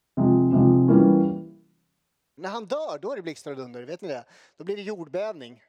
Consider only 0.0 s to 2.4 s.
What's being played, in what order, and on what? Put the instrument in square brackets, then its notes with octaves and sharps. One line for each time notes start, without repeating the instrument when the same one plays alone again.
[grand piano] C3 F3 G#3
C3 F3 G#3
E3 G3 A#3 C#4 E4